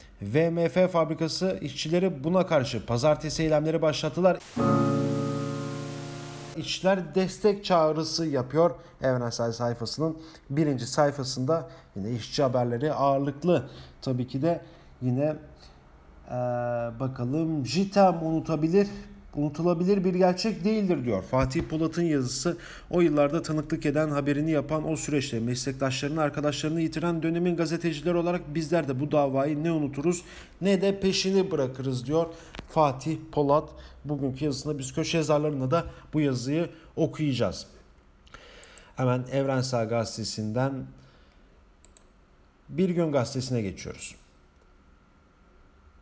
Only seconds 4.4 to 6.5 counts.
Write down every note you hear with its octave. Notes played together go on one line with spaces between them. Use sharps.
A#2 D3 A3 C#4 D#6